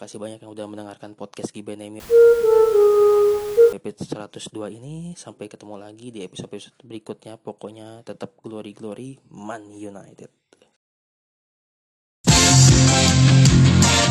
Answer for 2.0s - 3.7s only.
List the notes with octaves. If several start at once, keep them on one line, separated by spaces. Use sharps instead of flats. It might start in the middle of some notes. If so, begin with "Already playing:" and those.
A#4
A4
G#4
A#4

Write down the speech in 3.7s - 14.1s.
episode 102 ini. Sampai ketemu lagi di episode-episode berikutnya. Pokoknya tetap glory-glory Man United